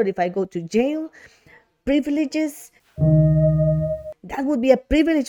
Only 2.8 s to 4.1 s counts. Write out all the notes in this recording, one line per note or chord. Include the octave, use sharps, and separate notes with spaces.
C#2 D#3 D#5